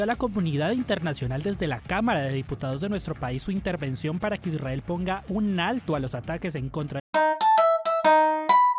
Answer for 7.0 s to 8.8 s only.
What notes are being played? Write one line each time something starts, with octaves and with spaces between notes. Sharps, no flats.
D#4
A5
E5
E5
D#4
B5